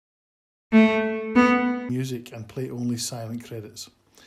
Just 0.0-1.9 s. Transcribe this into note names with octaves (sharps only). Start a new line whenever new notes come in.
A3
B3